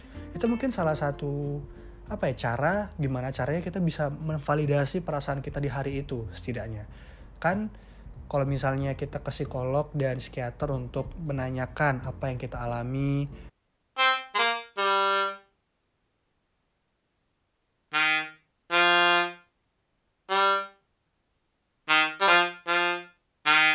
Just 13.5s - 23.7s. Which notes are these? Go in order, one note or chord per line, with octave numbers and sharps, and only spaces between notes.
C4
G#3
A#3
G3
D#3
F3
G3
D#3
G3
F3
F3
D#3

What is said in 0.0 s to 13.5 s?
Itu mungkin salah satu apa ya cara gimana caranya kita bisa memvalidasi perasaan kita di hari itu setidaknya. Kan kalau misalnya kita ke psikolog dan psikiater untuk menanyakan apa yang kita alami